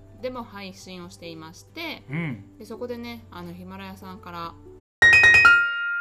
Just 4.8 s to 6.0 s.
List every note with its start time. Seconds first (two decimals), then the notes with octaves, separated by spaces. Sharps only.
5.02 A#6
5.13 D#7
5.23 A#6
5.34 D#7
5.45 F6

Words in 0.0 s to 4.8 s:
でも配信をしていましてうん。でそこでねあのヒマラヤさんから